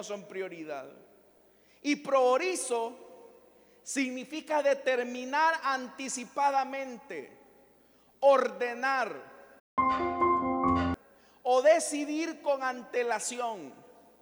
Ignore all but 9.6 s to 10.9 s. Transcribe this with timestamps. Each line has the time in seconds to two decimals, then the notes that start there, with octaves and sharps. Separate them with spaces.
9.78 C4 C6
9.99 F4
10.21 F4 C6
10.42 C4
10.63 F2 C#6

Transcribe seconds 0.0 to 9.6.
son prioridad. Y priorizo significa determinar anticipadamente ordenar